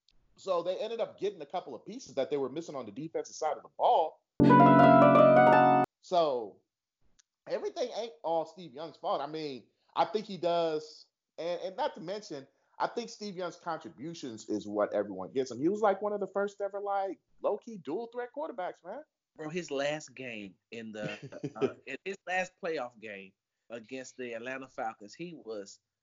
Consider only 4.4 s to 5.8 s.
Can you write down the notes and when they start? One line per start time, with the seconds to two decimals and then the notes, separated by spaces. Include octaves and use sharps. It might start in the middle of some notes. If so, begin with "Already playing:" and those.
Already playing: C#3 F#3 A#3 D4
4.50 B4
4.60 F5
4.66 E5
4.79 E5 F5
5.02 D5
5.15 D5 D#5
5.36 F#5
5.47 A#5
5.52 A5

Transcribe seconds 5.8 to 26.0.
So everything ain't all Steve Young's fault. I mean, I think he does, and, and not to mention, I think Steve Young's contributions is what everyone gets him. He was like one of the first ever like low key dual threat quarterbacks, man. Bro, his last game in the uh, in his last playoff game against the Atlanta Falcons, he was